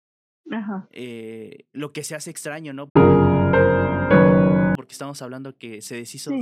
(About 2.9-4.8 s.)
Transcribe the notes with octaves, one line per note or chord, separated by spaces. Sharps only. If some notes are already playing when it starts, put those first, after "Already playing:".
G1 F#2 C#3 F3 G#4 A#4
A#4 C5
F#1 F#2 D#3 B4 C#5